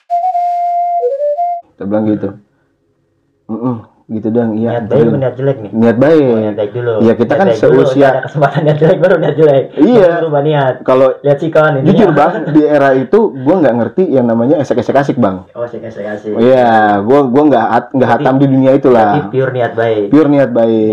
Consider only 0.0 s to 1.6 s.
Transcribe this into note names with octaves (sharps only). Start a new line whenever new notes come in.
F5
F#5
F5
B4
C#5
D5
F5